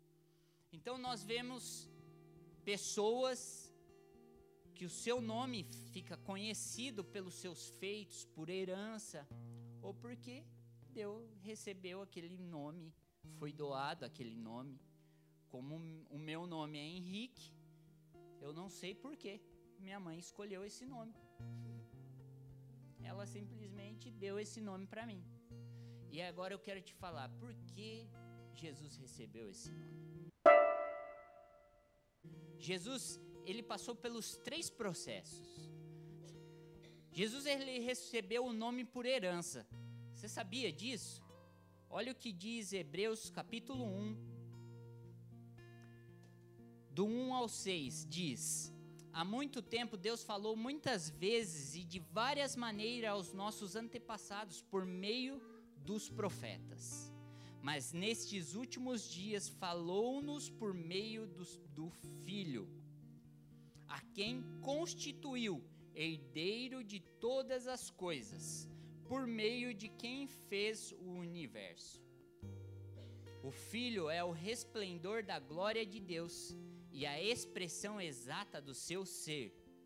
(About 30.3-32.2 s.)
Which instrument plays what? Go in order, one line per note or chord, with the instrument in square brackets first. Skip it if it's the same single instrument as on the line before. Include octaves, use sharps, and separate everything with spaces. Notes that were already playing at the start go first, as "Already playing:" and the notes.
[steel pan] D5 E5 F5